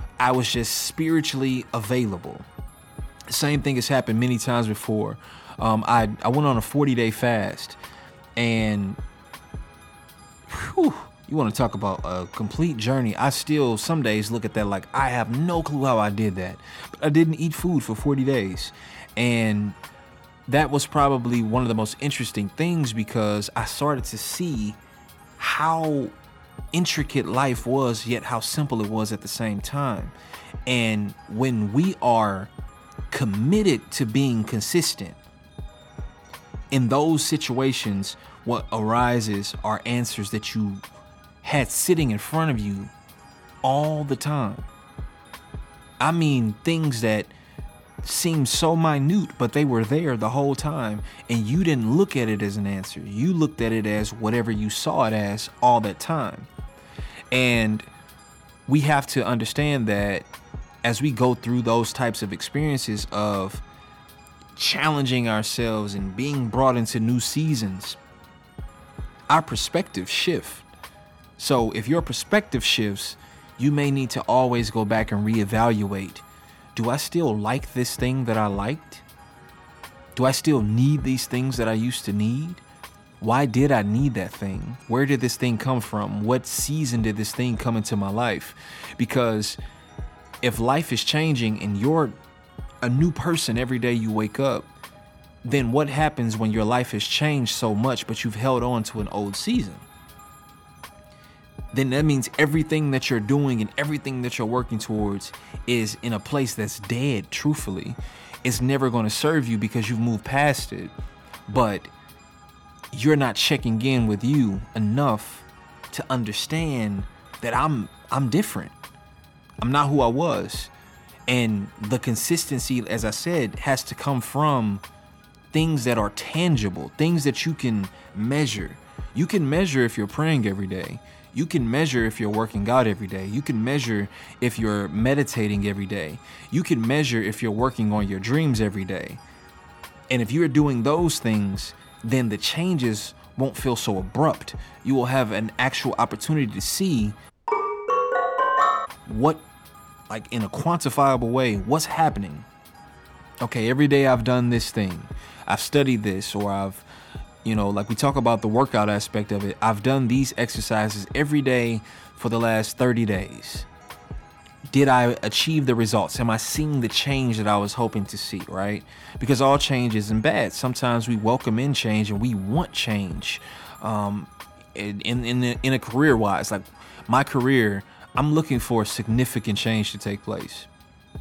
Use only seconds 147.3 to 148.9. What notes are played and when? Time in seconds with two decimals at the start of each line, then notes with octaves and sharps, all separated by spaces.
147.48 G#4 A#5
147.88 B4 C#6
148.12 C5 F5
148.38 C#5 C6
148.57 E5 F5 C#6 D#6 E6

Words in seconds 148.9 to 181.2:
what like in a quantifiable way what's happening okay every day i've done this thing i've studied this or i've you know like we talk about the workout aspect of it i've done these exercises every day for the last 30 days did I achieve the results? Am I seeing the change that I was hoping to see, right? Because all change isn't bad. Sometimes we welcome in change and we want change. Um, in in in, in a career wise, like my career, I'm looking for a significant change to take place